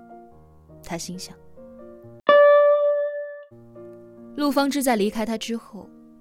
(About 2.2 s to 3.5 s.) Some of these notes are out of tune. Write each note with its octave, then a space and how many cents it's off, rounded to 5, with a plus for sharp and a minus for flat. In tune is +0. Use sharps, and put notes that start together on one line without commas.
D5 -15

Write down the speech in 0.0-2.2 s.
他心想：